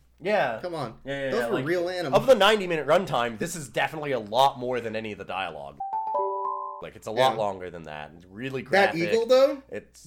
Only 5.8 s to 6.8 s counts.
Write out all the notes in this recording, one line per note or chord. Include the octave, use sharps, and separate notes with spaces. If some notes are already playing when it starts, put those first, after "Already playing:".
Already playing: G5
A5
A5
G4 D5 B5
C6